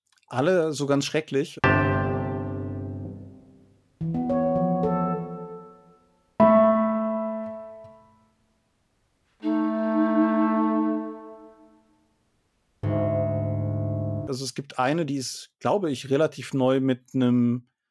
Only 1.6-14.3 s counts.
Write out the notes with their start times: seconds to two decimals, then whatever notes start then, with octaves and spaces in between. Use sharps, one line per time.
1.64 G1 C3 G4 A5
4.01 E3
4.14 B3
4.30 C#5
4.56 F3
4.83 A4
6.40 A3 E5 B5
9.43 A3 D#4
12.83 D2 G#2